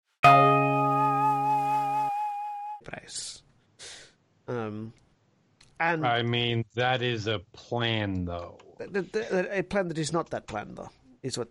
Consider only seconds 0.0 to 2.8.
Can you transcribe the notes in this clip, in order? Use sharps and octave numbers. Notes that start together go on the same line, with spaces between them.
C#3 D#5 F5 G#5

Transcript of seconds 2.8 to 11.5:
price. Um, and I mean, that is a plan, though. the, the, a plan that is not that plan, though, is what